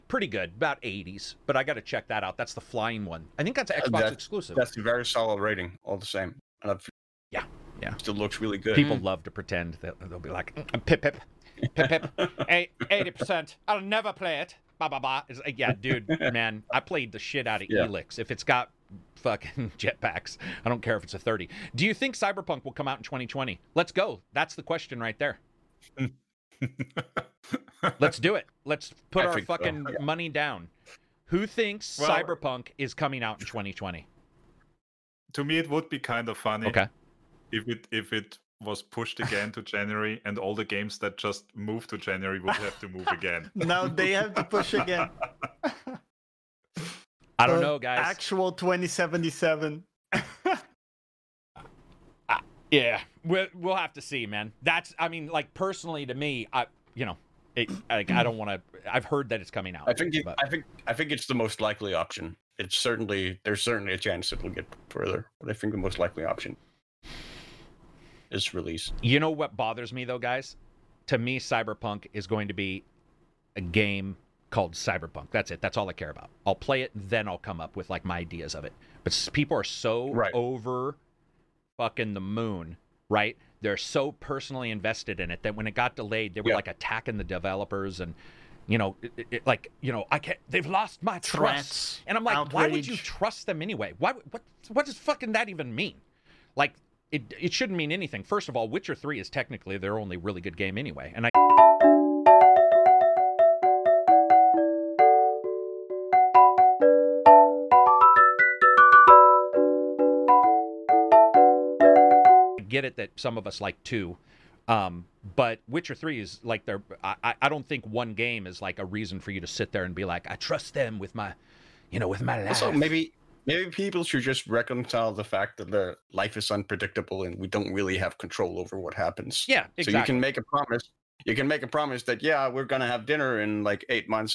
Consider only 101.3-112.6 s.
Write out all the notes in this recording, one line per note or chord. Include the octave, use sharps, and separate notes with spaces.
D4 F#4 D5 F#5 B5
B5
E5 A5
D4 F#4 D5 E5
F#4 D5 E5 A5
F#5
E5
F#4 D5 E5
F#5
E5
F#4 D5 F#5
E5
F#4 D5 F#5
E5
E4 D5 F#5
F#5
E4 D5
F#4 A4 D5 F#5
F#4 A4 D5
F#4 D5
F#5
F#4 D5 F#5 B5
F#5
D4 B4 D5
D4 B4 D5 E5 A5
F#4 B4 D5 F#5 B5
A5 D6
B5 E6
F#4 B4 D5 E6 A6
F#6 B6
F#4 B4 D5 E6 A6
D6 F#6
D6 F#6
F#4 B4 D5 B5 E6
D4 F#4 B4 D5
D4 F#4 B4 D5
F#5 B5
E4 A4 D5 F#5
E4 A4 D5 F#5
E5 A5
D4 F#4 B4 D5 F#5
D4 F#4 B4 D5 E5
F#5
F#5
F#4 D5 F#5